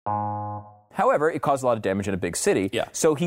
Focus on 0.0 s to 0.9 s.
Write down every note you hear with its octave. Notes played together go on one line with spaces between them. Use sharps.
G#2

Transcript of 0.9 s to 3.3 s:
However, it caused a lot of damage in a big city. Yeah. So he